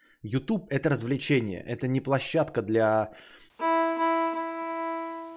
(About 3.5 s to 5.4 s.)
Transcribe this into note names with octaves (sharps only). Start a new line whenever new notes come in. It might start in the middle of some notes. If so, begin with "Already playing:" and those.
E4
E4
E4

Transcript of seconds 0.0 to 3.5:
YouTube это развлечение, это не площадка для